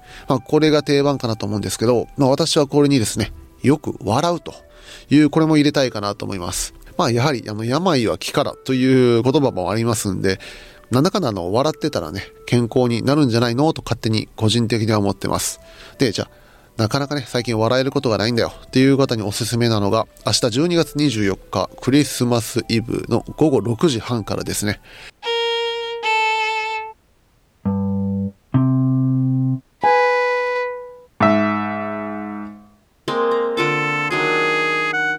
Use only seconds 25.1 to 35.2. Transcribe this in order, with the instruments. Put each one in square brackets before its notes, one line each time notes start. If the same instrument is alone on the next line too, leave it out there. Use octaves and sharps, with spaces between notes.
[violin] A#4
A4
[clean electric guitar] G2
C3
[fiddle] B4 [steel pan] G#5
[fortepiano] G#2 E5
[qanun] G#3 A#3 C4
A#5
[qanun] D3 F4 D6 [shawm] A4
[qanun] D#3 F#3 D4 [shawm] G#4
[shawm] F#5